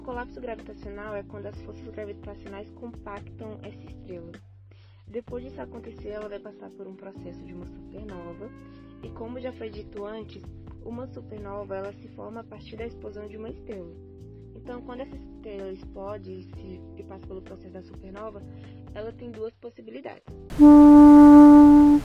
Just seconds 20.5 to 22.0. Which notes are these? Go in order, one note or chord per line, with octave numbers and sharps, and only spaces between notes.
D4